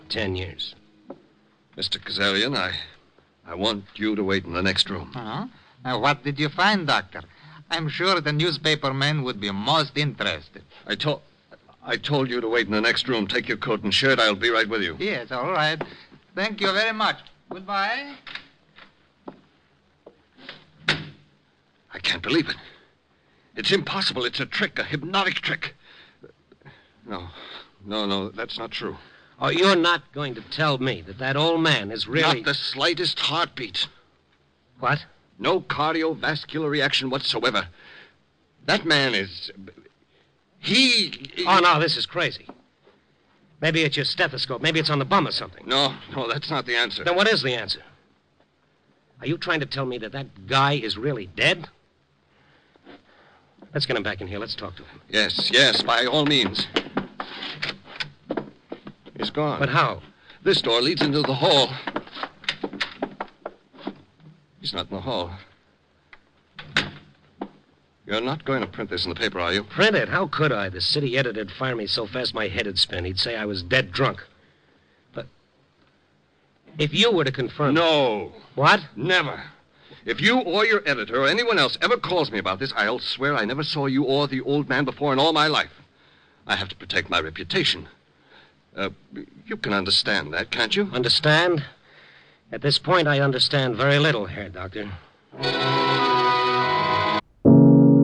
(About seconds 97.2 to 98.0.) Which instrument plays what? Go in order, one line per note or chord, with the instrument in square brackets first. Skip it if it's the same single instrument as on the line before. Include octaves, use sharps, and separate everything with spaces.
[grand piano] C#3 E3 A#3 C#4 E4